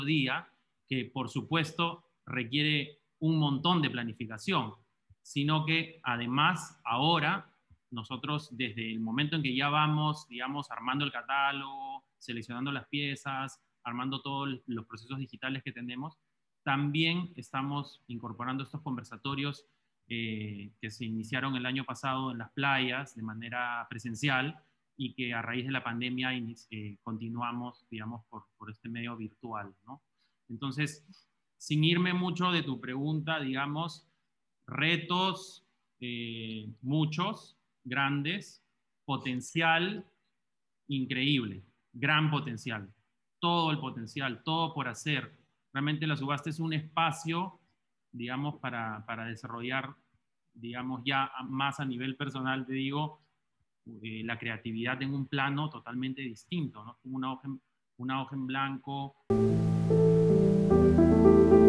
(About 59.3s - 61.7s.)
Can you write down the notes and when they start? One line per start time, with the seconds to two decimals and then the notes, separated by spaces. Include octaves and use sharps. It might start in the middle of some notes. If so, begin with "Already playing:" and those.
Already playing: A2 G4
59.49 E3
59.89 E3 A4
60.30 G3
60.70 E2 G4
60.98 E4
61.11 A3
61.25 G4
61.51 A3 G4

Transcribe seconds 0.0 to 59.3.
día, que por supuesto requiere un montón de planificación, sino que además ahora nosotros desde el momento en que ya vamos, digamos, armando el catálogo, seleccionando las piezas, armando todos los procesos digitales que tenemos, también estamos incorporando estos conversatorios eh, que se iniciaron el año pasado en las playas de manera presencial y que a raíz de la pandemia eh, continuamos, digamos, por, por, este medio virtual, ¿no? Entonces, sin irme mucho de tu pregunta, digamos, retos, eh, muchos, grandes, potencial increíble, gran potencial, todo el potencial, todo por hacer. Realmente la subasta es un espacio digamos, para, para desarrollar, digamos, ya más a nivel personal, te digo, eh, la creatividad en un plano totalmente distinto, ¿no? Una hoja en, una hoja en blanco,